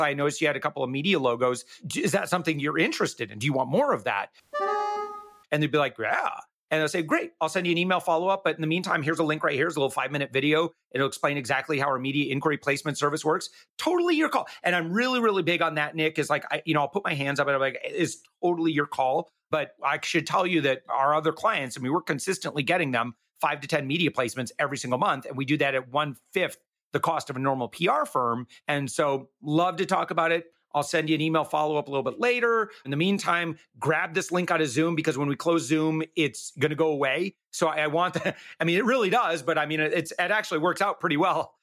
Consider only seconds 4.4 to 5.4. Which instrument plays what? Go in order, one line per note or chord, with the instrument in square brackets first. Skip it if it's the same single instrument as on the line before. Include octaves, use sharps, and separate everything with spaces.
[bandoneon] D5
G4
G#4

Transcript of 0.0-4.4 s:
I noticed you had a couple of media logos. Is that something you're interested in? Do you want more of that?